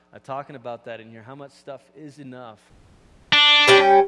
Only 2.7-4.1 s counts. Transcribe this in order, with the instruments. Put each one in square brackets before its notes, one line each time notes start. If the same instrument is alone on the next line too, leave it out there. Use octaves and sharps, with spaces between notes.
[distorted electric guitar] D4
[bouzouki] G3 C#4 G5